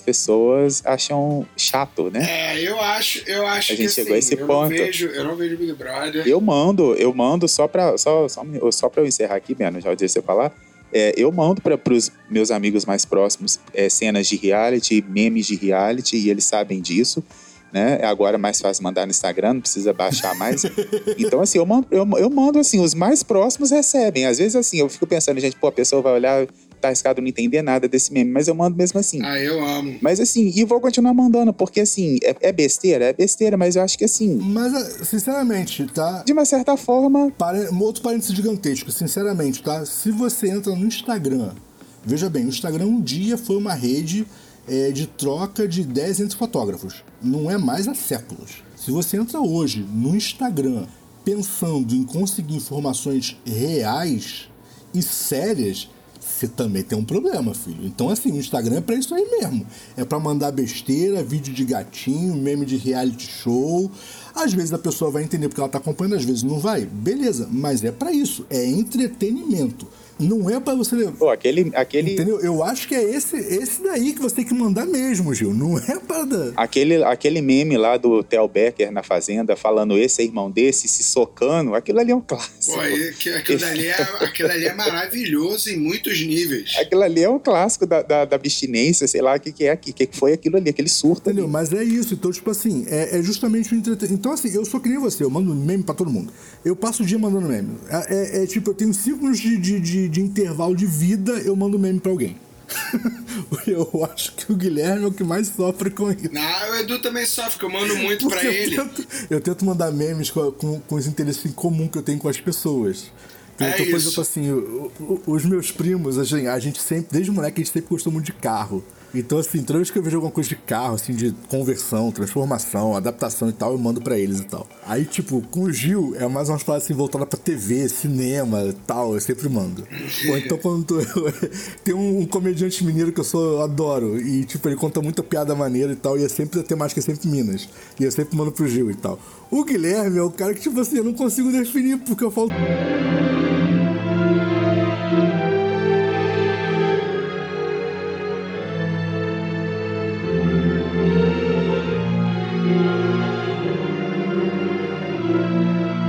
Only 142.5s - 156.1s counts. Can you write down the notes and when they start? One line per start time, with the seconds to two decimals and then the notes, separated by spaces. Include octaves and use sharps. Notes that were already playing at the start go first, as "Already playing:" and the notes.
Already playing: F2 C3 E3 C4 C#4 C5 C#5
142.74 D4 D5
143.16 D#4 D#5
143.56 A2 F3 E4 E5
143.98 F4 F5
144.39 D#4 D#5
144.80 F4 F5
145.21 G#2 E3 G4 G5
145.63 A4 A5
146.04 G#4 G#5
146.86 F#2 D#3 F#3
147.69 G#4 G#5
148.10 G#4 G#5
148.51 G#2 E3 A4 A5
148.92 A4 A5
149.33 A4 A5
150.16 E2 C3 F3
150.98 A#4 A#5
151.81 A#2 F3 G#4 G#5
152.22 F#4 F#5
152.63 F4 F5
153.45 G2 D#3 F#3 F4 F5
155.10 A#2 F3 E4 E5